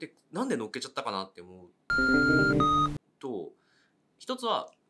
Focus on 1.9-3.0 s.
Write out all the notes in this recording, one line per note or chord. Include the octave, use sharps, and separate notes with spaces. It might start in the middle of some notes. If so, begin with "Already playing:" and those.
Already playing: F6
C3
C3
D3
D#3
G3
D3
D3 D#6